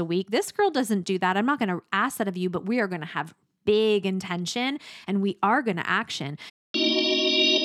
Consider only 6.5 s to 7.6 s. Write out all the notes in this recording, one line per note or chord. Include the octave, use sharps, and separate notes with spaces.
A#3 C#4 D#4 E4 F#4 D#5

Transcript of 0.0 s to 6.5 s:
a week. This girl doesn't do that. I'm not going to ask that of you, but we are going to have big intention and we are going to action.